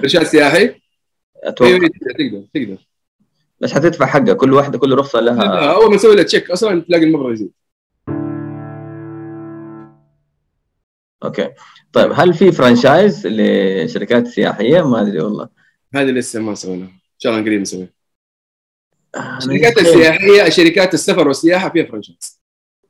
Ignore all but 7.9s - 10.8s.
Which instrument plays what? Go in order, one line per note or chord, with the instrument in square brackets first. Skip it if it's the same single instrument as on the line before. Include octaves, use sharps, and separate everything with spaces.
[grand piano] A2 D3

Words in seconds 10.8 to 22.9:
okay. طيب هل في franchise لشركات سياحية؟ ما أدري والله. هذه لسه ما سويناها. إن شاء الله قريب نسويها. الشركات متخيل- السياحيه شركات السفر والسياحة فيها franchise